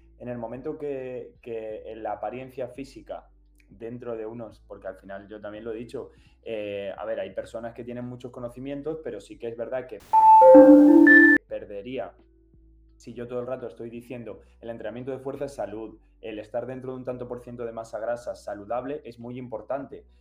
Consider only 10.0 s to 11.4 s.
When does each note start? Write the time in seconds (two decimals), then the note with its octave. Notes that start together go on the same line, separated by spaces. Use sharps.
10.13 A5
10.41 C5
10.54 D4
10.88 E4
11.07 A6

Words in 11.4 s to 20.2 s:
perdería si yo todo el rato estoy diciendo el entrenamiento de fuerza es salud, el estar dentro de un tanto por ciento de masa grasa saludable es muy importante,